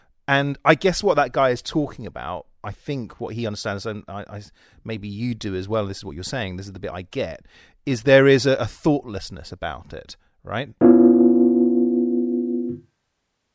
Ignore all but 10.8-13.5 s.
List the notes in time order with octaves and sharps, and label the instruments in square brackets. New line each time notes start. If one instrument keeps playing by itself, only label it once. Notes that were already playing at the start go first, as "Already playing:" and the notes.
[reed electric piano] B3 C#4 E4 F4 B4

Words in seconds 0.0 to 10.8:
And I guess what that guy is talking about, I think what he understands, and I, I, maybe you do as well. This is what you're saying. This is the bit I get. Is there is a, a thoughtlessness about it, right?